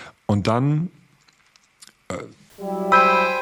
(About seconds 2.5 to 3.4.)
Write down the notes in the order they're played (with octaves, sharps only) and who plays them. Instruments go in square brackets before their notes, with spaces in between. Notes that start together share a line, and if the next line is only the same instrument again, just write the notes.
[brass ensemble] F#3 G3 E4
[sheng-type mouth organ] C5 G5 G#5 [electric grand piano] B5 G6 [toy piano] E6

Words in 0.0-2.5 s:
und dann äh,